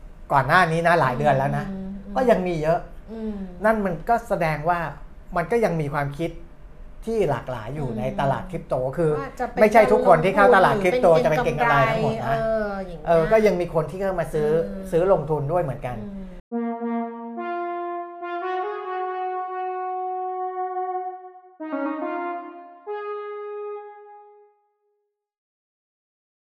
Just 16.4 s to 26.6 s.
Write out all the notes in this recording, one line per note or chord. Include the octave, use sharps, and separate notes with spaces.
A#3
A#3
F4
F4
F#4
G#4
F#4
F#4
F#4
D#4
C#4
D#4
F4
G#4